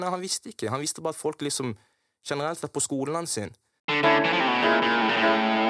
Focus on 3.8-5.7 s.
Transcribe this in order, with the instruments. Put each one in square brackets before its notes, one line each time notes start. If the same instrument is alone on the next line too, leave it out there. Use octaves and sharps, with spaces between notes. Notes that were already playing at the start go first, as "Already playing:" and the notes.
[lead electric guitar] D3
[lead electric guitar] D3 [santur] A3 C#4 E4
[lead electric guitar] E3
F3
C3
B2
[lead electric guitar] A#2 [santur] G#3 C#4 E4
[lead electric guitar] A#2
A2
A#2
A2
[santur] G#3 C#4 E4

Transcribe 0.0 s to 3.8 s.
Nei, han visste ikke. Han visste bare at folk liksom generelt sett på skolen hans sin,